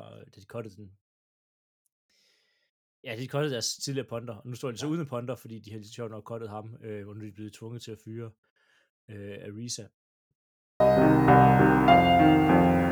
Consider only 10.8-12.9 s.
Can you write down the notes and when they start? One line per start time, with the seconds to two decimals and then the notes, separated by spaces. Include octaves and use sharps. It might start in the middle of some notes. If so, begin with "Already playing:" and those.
Already playing: C2 D#5
10.97 C3 D#3
11.28 C2
11.58 C3 D#3
11.88 F2 F5
12.19 D#3
12.49 F2